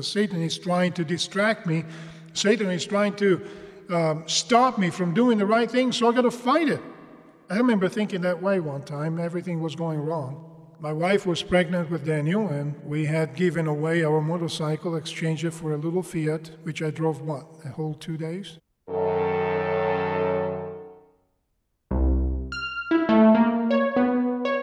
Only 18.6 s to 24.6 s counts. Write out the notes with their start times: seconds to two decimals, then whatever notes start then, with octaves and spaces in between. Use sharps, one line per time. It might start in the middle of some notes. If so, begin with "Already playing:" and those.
18.89 F#2 D#3 A4
21.91 C2
22.52 F6
22.91 E4
23.09 A3
23.35 A#3
23.71 C#5
23.96 B3
24.45 C#5